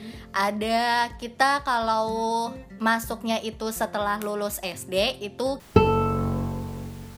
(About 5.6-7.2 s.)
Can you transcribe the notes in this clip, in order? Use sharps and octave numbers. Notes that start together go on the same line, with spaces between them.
F#1 A4